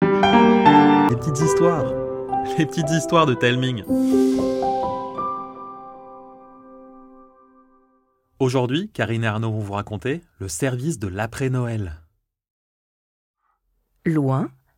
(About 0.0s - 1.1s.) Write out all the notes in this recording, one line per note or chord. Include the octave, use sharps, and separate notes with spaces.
G3
G5
A#3
D3 A5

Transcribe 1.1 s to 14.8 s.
les petites histoires, les petites histoires de Telming. Aujourd'hui, Karine et Arnaud vont vous raconter le service de l'après-Noël. Loin,